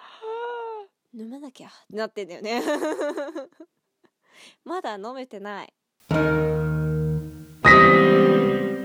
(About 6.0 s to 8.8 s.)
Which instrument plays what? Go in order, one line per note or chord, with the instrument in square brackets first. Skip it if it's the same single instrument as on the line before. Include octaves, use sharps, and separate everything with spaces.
[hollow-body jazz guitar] D#2 D#3
[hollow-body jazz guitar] C#2 E3 [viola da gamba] G3 B3 C4 [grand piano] D#6 A#6 B6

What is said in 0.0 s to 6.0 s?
飲まなきゃってなってんだよね。まだ飲めてない。